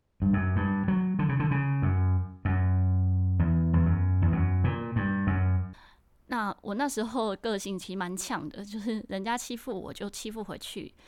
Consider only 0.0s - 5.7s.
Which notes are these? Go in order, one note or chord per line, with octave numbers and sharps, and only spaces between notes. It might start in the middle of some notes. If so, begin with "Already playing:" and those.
G2
F#2
G2
F#3
D3
C#3
D3
C#3
F#2
F#2
E2
E2
F#2
E2
F#2
A#2
G2
F#2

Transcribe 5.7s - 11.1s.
那我那时候个性其实蛮呛的，就是人家欺负我就欺负回去。